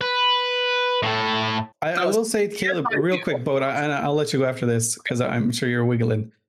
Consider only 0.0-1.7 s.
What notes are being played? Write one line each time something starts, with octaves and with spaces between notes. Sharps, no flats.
B4
A2 A4